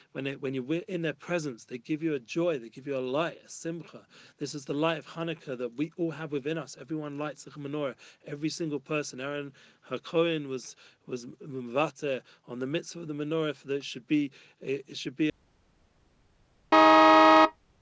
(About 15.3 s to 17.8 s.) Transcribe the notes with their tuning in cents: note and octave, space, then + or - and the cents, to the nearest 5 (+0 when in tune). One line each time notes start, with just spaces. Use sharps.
D#4 +30 G#4 -10 C#6 -30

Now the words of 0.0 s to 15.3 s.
When when you're in their presence, they give you a joy. They give you a light, a simcha. This is the light of Hanukkah that we all have within us. Everyone lights the menorah. Every single person. Aaron Hakohen was was mavate on the mitzvah of the menorah that it should be it should be